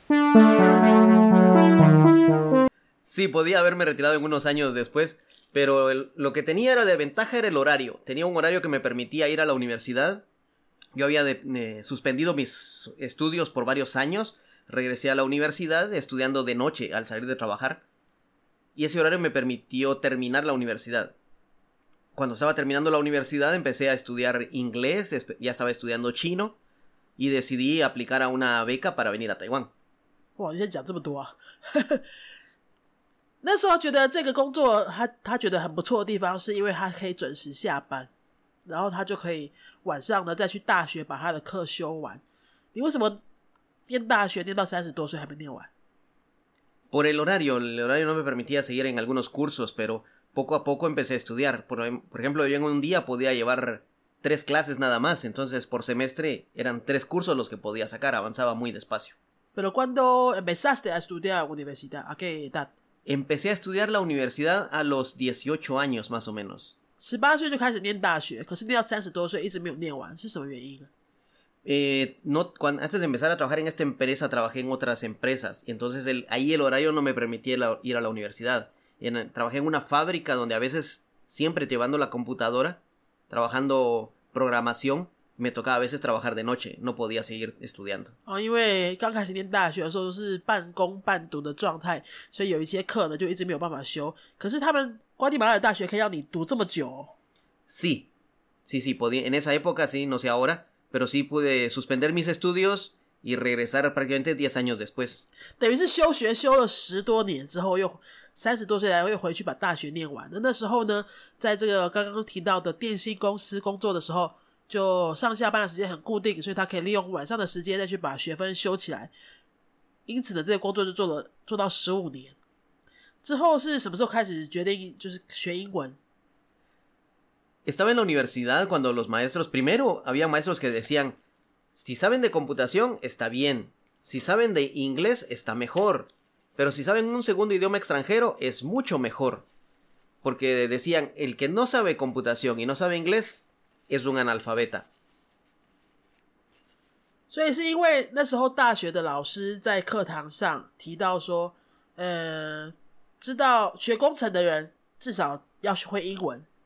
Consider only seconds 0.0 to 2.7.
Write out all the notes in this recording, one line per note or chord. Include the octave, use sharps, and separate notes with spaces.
D4
A3
F#3
A3
A3
F#3
E4
D#3
E4
D#3
C4